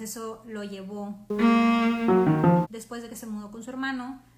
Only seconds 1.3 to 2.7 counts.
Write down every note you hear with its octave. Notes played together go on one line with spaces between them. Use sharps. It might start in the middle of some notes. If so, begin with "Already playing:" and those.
Already playing: G#3
A#3
F#3
D#3
F3